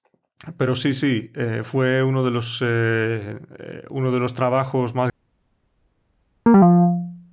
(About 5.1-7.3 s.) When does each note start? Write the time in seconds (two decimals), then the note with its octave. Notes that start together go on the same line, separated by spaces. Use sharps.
6.46 A#3
6.54 G3
6.62 F3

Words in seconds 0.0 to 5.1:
Pero sí, sí, eh, fue uno de los, eh, eh, uno de los trabajos más